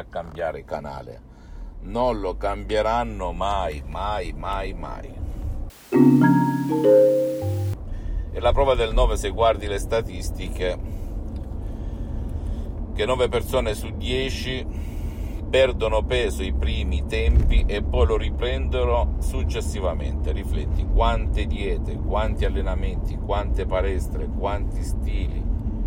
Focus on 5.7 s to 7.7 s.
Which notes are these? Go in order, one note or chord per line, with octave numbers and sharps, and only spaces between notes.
C#3 B3 C4 D4 F4 G4
F3 C#4 A#5 G#6
D#4 A#4 A5
G#4 C5
G2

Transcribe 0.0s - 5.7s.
cambiare canale. Non lo cambieranno mai, mai, mai, mai.